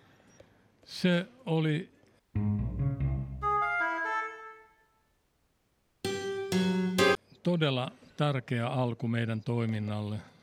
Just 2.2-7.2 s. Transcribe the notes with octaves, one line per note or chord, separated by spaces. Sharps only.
G#2
A#1
C#3
C2
G#4
F5
E4
A4
G4
F#3
C4 E4 G4 G#4 C#5